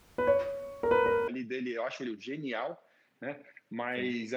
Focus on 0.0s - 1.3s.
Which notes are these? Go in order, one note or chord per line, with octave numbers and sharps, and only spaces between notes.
B4
C#5
A#4
B4
A#4